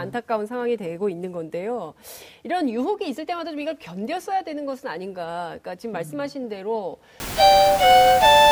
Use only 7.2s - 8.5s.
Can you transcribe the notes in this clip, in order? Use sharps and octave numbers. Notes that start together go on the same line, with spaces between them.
D5 E5 G5
C5 D5 F#5
D5 E5 A5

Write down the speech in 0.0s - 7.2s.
안타까운 상황이 되고 있는 건데요. 이런 유혹이 있을 때마다 좀 이걸 견뎠어야 되는 것은 아닌가. 그러니까 지금 음. 말씀하신 대로